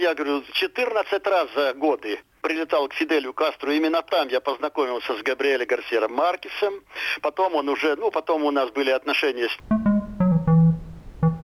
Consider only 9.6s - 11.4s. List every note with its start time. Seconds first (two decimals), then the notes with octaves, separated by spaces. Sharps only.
9.71 A3
9.86 G#3
10.20 F#3
10.32 E3
10.47 E3
11.23 E3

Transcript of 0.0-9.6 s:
я говорю, 14 раз за годы прилетал к Фиделю Кастру, именно там я познакомился с Габриэлем Гарсером Маркесом. Потом он уже, ну, потом у нас были отношения с